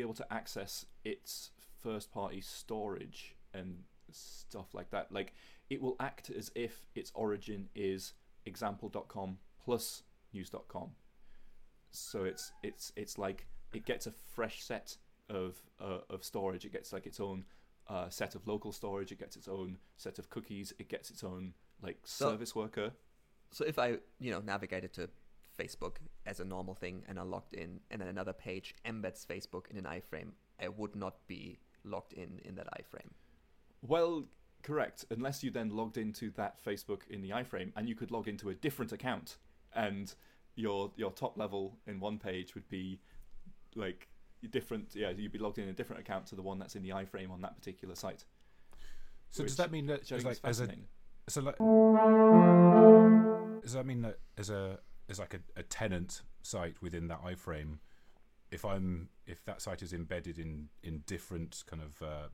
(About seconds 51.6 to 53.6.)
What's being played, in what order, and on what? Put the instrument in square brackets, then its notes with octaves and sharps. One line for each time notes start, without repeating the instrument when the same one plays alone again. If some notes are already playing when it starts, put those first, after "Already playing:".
Already playing: [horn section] A3
A3
F3
A3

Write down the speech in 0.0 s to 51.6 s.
able to access its first party storage and stuff like that. Like it will act as if its origin is example.com plus news.com. So it's it's it's like it gets a fresh set of uh, of storage. It gets like its own uh, set of local storage. It gets its own set of cookies. It gets its own like So- service worker. So if I, you know, navigated to Facebook as a normal thing and I logged in, and then another page embeds Facebook in an iframe, I would not be logged in in that iframe. Well, correct. Unless you then logged into that Facebook in the iframe, and you could log into a different account, and your your top level in one page would be like different. Yeah, you'd be logged in a different account to the one that's in the iframe on that particular site. So Which does that mean that as like as a so like,